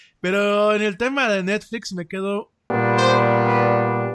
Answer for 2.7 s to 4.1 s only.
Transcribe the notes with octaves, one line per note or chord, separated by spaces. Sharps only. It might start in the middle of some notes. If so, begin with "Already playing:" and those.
Already playing: A#2 G3 B3 D4
C5
B4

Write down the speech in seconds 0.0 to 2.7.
Pero en el tema de Netflix me quedo